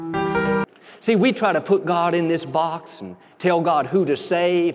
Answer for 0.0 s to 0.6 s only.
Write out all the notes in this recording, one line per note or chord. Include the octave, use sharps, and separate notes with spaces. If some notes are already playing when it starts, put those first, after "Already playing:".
Already playing: E3
G3 G4
A#4
G3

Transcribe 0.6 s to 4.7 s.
See, we try to put God in this box and tell God who to save